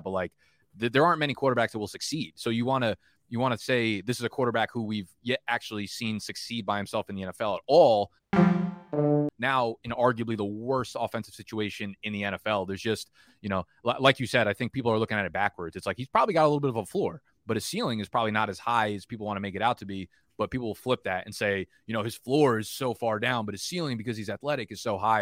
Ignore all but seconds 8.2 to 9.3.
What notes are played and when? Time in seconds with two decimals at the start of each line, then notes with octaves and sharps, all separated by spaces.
8.33 F3 G3
8.93 D3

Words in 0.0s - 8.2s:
But like there aren't many quarterbacks that will succeed. So you want to you want to say this is a quarterback who we've yet actually seen succeed by himself in the NFL at all.